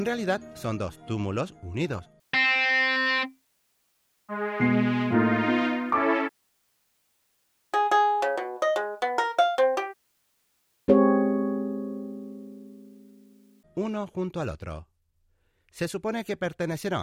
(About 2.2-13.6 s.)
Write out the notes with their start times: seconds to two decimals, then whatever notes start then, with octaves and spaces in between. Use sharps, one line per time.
2.34 C4
4.29 G#3
4.60 B2 C7
5.10 A2 A#3 D#4 F4
5.48 B3
5.92 C#4 E4 A4 D6
7.74 G#4
7.91 G#4
8.22 C#3
8.37 B2
8.62 D#5
8.76 G#3
9.02 B3
9.18 A#4
9.38 F5
9.58 C4
9.77 G4
10.88 G#3 C4 G4 G#4 C#5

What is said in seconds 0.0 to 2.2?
realidad son dos túmulos unidos,